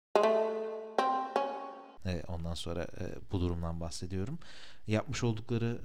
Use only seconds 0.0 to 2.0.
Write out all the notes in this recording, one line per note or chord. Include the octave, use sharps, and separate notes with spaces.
G#3
A3
C4
C#4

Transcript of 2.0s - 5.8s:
e, ondan sonra e, bu durumdan bahsediyorum. Yapmış oldukları